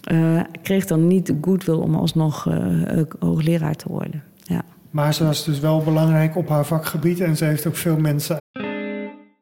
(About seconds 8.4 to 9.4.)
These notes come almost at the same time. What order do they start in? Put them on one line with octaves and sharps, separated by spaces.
C4 G#3 D4